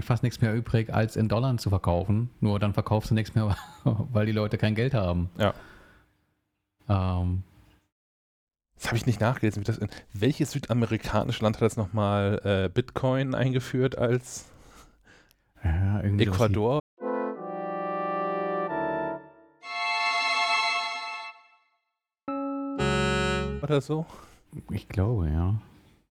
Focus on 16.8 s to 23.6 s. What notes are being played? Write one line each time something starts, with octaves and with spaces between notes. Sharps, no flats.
A3 C4 F4 B4
F3 G3 D#4 F#4 G4 D5
D#2 D3 F#3 E4 A#4 A5
F5 A5 C#6 E6 C7
C#4 E6
C#2 F#3 G#4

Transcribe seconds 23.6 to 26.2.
oder so? Ich glaube, ja.